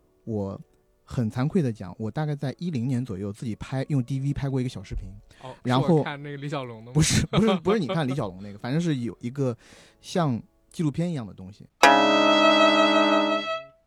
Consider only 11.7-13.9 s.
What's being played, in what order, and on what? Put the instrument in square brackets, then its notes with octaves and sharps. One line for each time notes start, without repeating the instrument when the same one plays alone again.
[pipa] C#3 [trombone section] G#3 D4 D#4 [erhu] E5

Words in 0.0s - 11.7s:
我 很惭愧的讲，我大概在一零年左右自己拍用 DV 拍过一个小视频，哦，然后看那个李小龙的吗？不是不是不是你看李小龙 那个，反正是有一个像纪录片一样的东西。